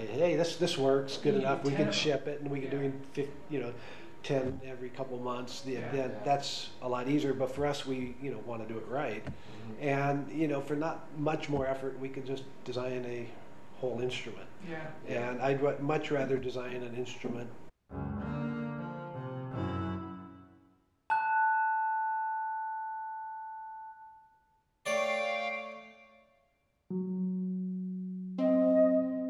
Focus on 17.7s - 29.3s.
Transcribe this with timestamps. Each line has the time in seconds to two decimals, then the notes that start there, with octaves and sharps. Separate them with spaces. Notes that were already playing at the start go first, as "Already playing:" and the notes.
17.90 C#2 F#2
18.19 D3 A#3
18.78 F3
19.14 C3
19.50 F#2 E4
21.10 A5 F#6
24.86 A3 C#5 D5 F5 G5
26.91 F#3
28.38 C4 D#5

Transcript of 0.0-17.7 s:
Hey, this this works good enough. We can ship it, and we can Yeah. do you know, ten every couple months. The, Yeah. then Yeah. that's a lot easier. But for us, we you know want to do it right, Mhm. and you know for not much more effort, we could just design a whole instrument. Yeah. And I'd much rather design an instrument